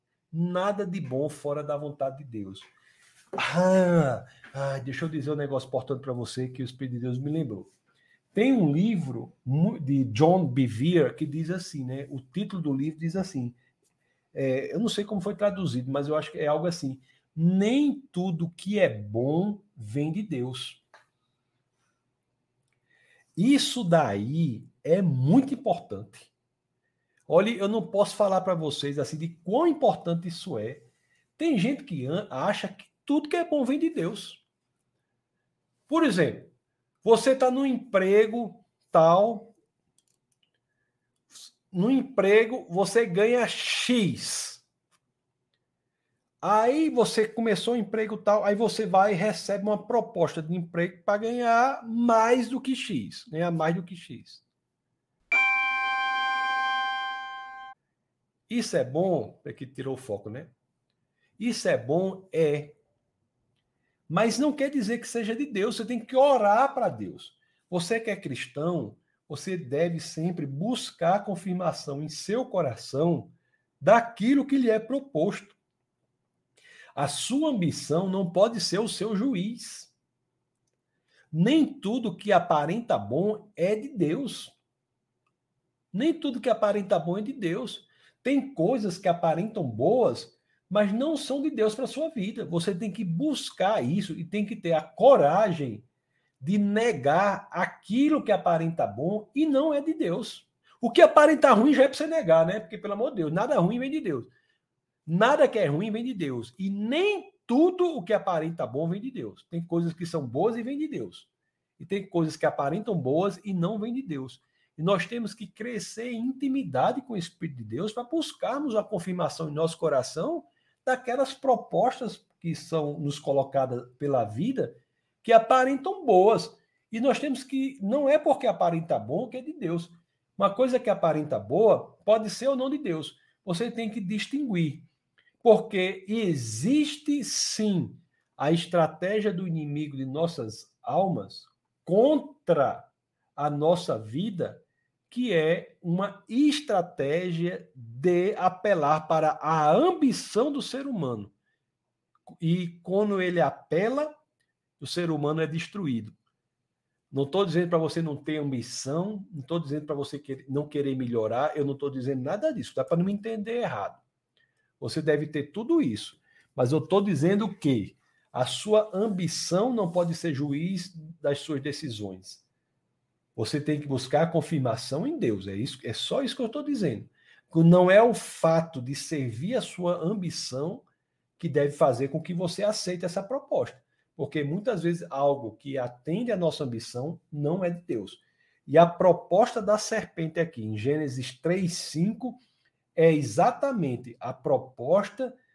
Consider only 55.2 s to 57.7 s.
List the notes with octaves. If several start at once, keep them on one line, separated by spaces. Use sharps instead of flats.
G5 C6 D7